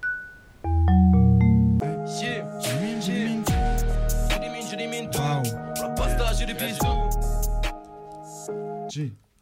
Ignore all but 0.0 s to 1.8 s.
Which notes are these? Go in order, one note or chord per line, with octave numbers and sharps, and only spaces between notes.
F#6
E2
F#3
A#2
A3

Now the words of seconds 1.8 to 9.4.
Yeah, J'élimine, j'élimine. j'élimine, j'élimine tout. Pour la pasta, j'ai des bisous. G.